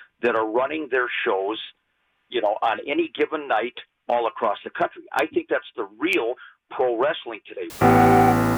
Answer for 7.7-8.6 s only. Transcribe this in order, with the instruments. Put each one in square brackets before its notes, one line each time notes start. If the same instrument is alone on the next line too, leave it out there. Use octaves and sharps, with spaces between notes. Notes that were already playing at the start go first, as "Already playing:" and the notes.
[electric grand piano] A1 B3 [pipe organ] G4 G5 [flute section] F#5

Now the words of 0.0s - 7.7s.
that are running their shows, you know, on any given night all across the country. I think that's the real pro wrestling today.